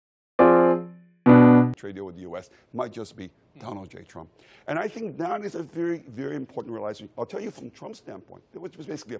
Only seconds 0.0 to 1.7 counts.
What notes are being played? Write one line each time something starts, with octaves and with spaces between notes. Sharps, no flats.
F3 C4 F4 G#4 D5
B2 B3 D4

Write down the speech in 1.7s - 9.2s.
trade deal with the U.S. might just be Donald J. Trump. And I think that is a very, very important realization. I'll tell you from Trump's standpoint, which was basically a